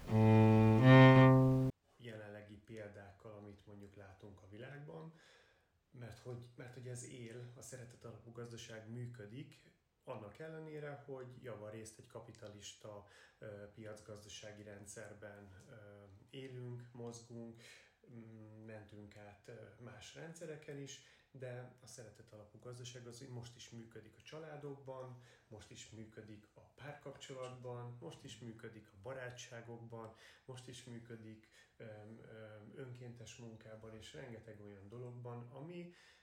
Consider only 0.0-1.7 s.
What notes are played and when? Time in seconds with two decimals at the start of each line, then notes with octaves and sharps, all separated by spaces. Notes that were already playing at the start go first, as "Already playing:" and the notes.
0.11 A2
0.81 C3